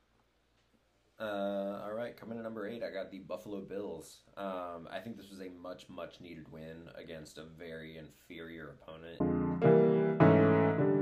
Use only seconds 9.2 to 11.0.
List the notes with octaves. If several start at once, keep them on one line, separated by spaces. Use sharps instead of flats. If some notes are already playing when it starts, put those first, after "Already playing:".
Already playing: F2 D3 F3 G#3
E3 G3 A#3
G#2 E3 A3 C#4
D3 G3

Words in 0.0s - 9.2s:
Uh, all right, coming to number eight, I got the Buffalo Bills. Um, I think this was a much, much needed win against a very inferior opponent